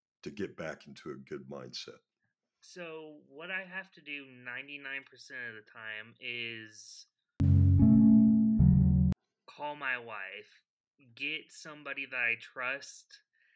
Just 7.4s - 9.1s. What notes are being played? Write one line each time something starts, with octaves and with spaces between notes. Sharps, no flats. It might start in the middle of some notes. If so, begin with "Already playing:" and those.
Already playing: F#2 C#3 G#3 C#4
B2 A3 C#4
D#2 C#3 F#3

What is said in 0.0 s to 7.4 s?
to get back into a good mindset? So, what I have to do 99% of the time is